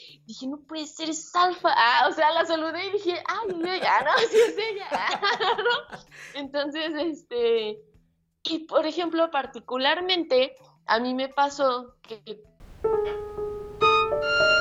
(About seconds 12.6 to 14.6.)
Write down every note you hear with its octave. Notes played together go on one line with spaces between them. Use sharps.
A4
G#4
G#4
A4 D#6
D5
F6
D#5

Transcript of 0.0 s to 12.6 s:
Dije, no puede ser, es Alfa. Ah, o sea, la saludé y dije, ay, ella, no, sí es ella. Entonces, este, y por ejemplo, particularmente, a mí me pasó que